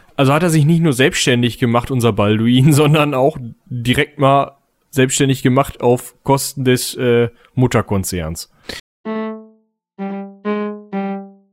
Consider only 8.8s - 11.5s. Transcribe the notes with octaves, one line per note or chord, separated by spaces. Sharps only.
A3
G3
G#3
G3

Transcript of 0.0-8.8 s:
Also hat er sich nicht nur selbstständig gemacht, unser Balduin, sondern auch direkt mal selbstständig gemacht auf Kosten des äh, Mutterkonzerns.